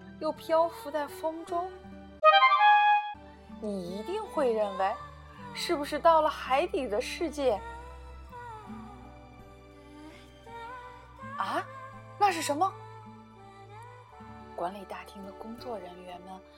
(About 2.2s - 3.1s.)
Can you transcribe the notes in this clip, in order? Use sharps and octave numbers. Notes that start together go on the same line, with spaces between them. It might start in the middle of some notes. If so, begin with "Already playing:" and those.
D#5
G5
C6
D6
G#5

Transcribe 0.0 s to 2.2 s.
又漂浮在风中，